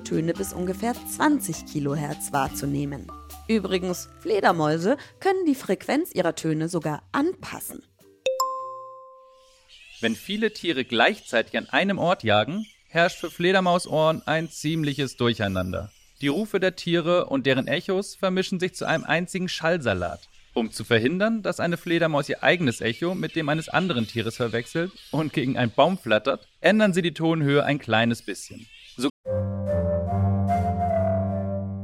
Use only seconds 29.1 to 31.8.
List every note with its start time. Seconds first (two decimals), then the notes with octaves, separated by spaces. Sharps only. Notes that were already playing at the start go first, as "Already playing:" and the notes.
29.26 G2 C5
29.67 F2 D5
30.08 G2 F5
30.48 F2 F5
30.80 F5
30.89 G2 E5
31.30 D5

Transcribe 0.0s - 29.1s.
Töne bis ungefähr 20 Kilohertz wahrzunehmen. Übrigens, Fledermäuse können die Frequenz ihrer Töne sogar anpassen. Wenn viele Tiere gleichzeitig an einem Ort jagen, herrscht für Fledermausohren ein ziemliches Durcheinander. Die Rufe der Tiere und deren Echos vermischen sich zu einem einzigen Schallsalat. Um zu verhindern, dass eine Fledermaus ihr eigenes Echo mit dem eines anderen Tieres verwechselt und gegen einen Baum flattert, ändern sie die Tonhöhe ein kleines bisschen. So